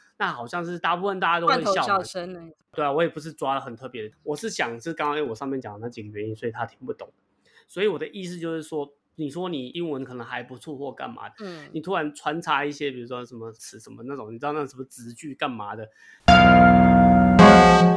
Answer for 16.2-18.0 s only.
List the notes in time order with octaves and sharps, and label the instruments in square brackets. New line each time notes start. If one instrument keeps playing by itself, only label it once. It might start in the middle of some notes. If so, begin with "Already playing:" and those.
[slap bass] B1 E2 [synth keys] F5
[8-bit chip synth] F3 [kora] G#3 F#4 C#5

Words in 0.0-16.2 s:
那好像是大部分大家都会笑嘛笑。声呢？对啊，我也不是抓的很特别的，我是想是刚刚我上面讲的那几个原因，所以他听不懂。所以我的意思就是说，你说你英文可能还不错或干嘛的，嗯你突然穿插一些，比如说什么词什么那种，你知道那什么词句干嘛的，